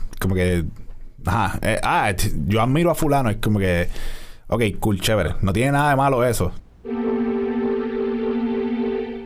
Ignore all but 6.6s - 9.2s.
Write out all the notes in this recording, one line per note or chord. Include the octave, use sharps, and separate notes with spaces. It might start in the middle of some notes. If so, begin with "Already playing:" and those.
A#3 B3 G4 A4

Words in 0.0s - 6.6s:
como que. Ajá, eh, ah, yo admiro a Fulano, es como que. Ok, cool, chévere. No tiene nada de malo eso.